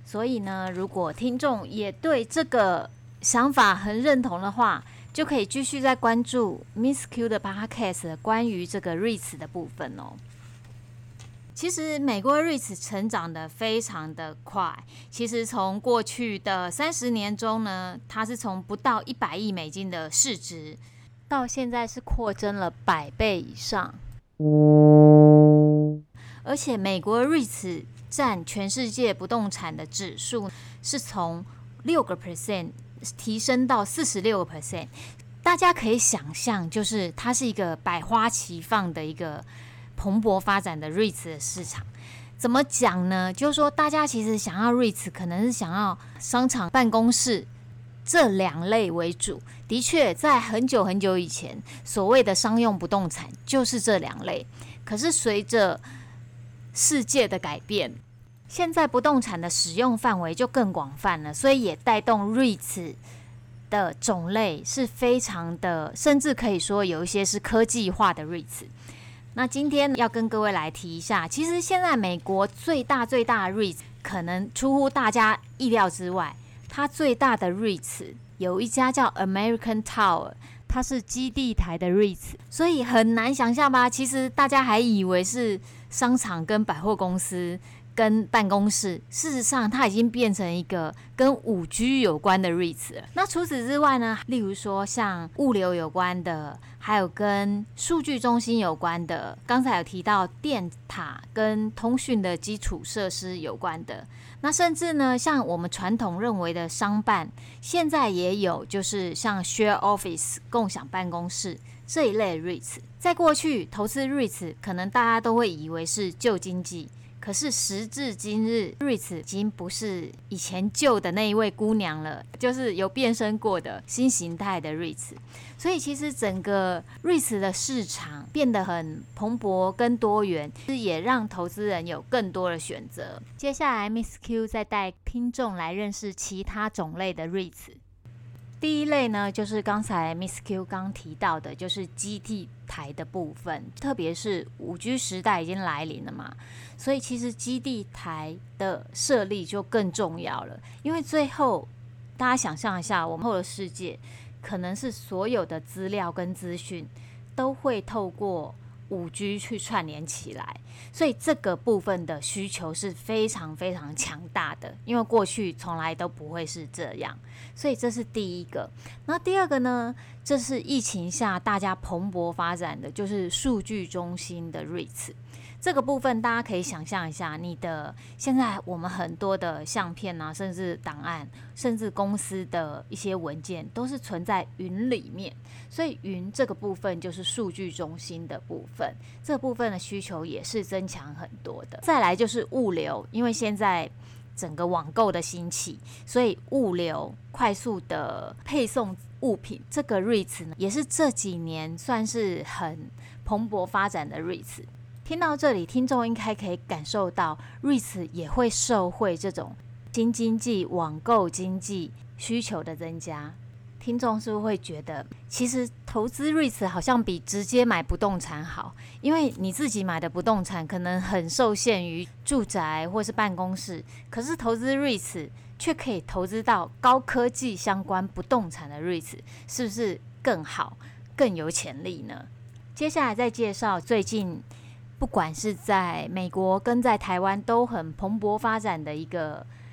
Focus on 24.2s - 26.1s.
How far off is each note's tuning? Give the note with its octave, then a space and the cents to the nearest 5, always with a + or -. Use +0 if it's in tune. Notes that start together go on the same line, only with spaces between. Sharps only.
D3 +45